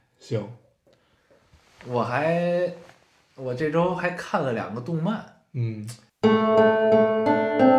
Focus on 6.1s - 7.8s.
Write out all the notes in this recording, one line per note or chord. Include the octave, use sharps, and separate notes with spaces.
A3
A3
A3
D4
C4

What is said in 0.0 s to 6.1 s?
行，我还我这周还看了两个动漫，嗯。